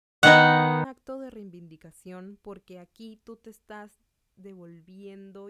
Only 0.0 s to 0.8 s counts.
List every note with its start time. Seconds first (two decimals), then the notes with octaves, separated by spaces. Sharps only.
0.23 D#3 B3 D#4 F#5